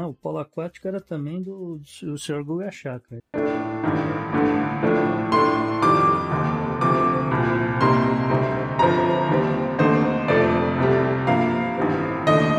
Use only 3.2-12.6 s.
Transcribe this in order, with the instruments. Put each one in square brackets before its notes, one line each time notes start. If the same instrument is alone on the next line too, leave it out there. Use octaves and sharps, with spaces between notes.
[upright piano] A2 A3 D4
A1 G2 D#3
A1 G2 D3 A3
A2 F3 A3 D4
A2 A3 D4 C6
F2 D#3 G3 D6
F1 D#2 D#3
D2 C3 F3 D6
C2 A#2 F3
C2 C3 G3 A#3 D#4 C6
D2 C3 G3 C4 D#4
G1 G2 F3 C4 A#5
D#2 D#3 G3 C4
D#2 D3 A3 C4 D#4 C5
F1 F2 C3 F3 A3 D5
C2 C3 G3
G2 F3 A#3 F5
A1 G2 D#3 G3 C4
D#2 D#3 A3 D4 D#5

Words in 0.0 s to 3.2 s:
O polo aquático era também do, do Sr. Guga Chakra.